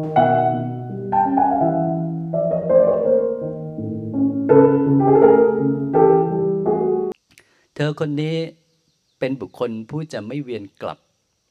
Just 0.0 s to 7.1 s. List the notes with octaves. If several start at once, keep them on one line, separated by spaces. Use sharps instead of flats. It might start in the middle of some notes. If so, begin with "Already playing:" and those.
Already playing: D#3
B2 E5 F#5
B2
G3
G5 A5
C#4
F#5 G#5
F5
E3 E5 F#5
E3
F3 D5 E5
C#5 D#5
A3 C5 D5
D5
B4 C#5
A#3 A#4 C5
D#3
A2
C#4
C#3 A4 B4
C#3
G4
G#4
A4
A3 G#4 A#4
C#3
E3 G4 A4
G3
A3 F#4 G#4